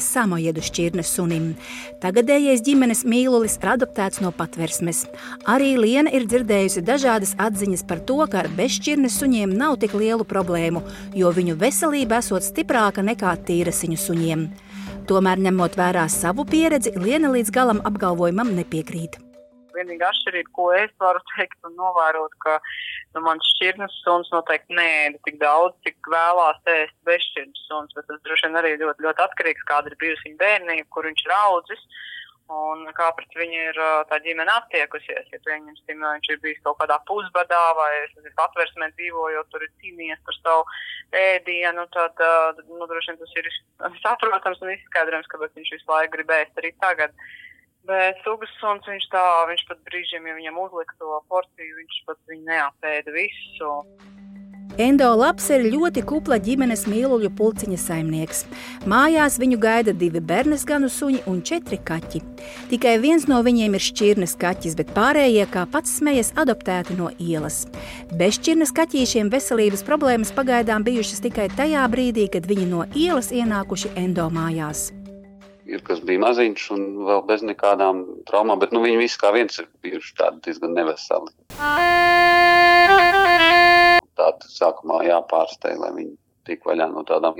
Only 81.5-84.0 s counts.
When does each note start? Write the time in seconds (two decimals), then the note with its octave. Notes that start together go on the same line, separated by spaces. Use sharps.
81.60 D4
81.78 F4
82.88 G4
82.99 F4
83.12 G4
83.25 F4
83.38 E4
83.51 F4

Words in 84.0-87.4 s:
Tādi sākumā jāpārsteigj, lai viņi tik vaļā no tādām